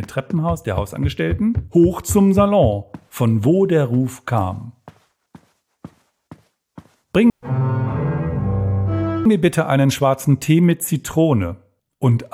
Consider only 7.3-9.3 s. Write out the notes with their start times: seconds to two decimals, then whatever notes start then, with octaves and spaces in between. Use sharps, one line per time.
7.43 A2 C3
7.90 E2 D3
8.32 B1 G2
8.84 G1 E4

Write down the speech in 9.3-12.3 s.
mir bitte einen schwarzen Tee mit Zitrone. Und